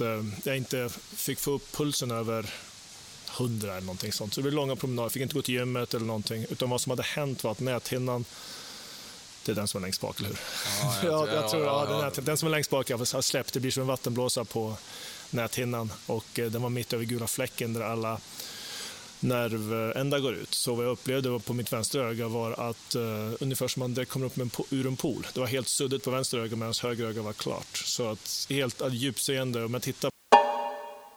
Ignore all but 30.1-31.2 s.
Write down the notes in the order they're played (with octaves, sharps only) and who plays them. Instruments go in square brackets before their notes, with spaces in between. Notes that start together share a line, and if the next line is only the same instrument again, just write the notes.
[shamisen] D5 G#5 A#5